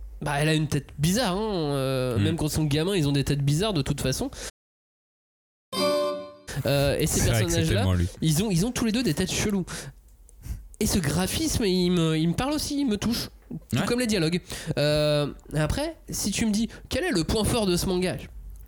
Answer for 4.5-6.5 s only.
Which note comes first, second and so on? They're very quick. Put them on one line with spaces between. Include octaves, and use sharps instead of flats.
C5 F#4 D4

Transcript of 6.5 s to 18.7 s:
Euh, et ces personnages-là, ils ont, ils ont tous les deux des têtes cheloues. Et ce graphisme, il me, il me parle aussi, il me touche. Tout Ouais. comme les dialogues. Euh, après, si tu me dis quel est le point fort de ce manga,